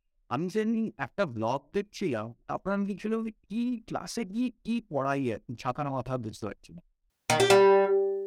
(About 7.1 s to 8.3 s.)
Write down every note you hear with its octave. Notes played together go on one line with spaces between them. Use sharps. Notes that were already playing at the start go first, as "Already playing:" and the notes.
D#3
G4
G3